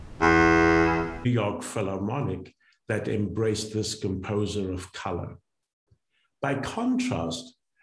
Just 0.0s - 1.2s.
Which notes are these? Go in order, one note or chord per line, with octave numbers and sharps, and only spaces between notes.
E2